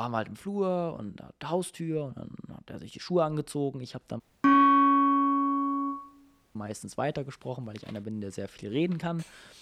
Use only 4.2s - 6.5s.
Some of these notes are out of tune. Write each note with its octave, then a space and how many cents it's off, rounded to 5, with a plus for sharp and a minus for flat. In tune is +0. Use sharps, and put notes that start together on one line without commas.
C#4 +10 C#6 +10